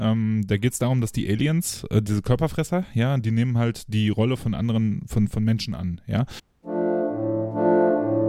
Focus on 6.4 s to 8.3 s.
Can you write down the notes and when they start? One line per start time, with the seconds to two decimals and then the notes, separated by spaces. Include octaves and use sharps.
6.65 F3 A3 D4
7.09 A2
7.53 F3 A3 D4
7.98 A2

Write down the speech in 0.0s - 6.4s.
Ähm, da geht es darum, dass die Aliens, äh, diese Körperfresser, ja, die nehmen halt die Rolle von anderen, von, von Menschen an, ja.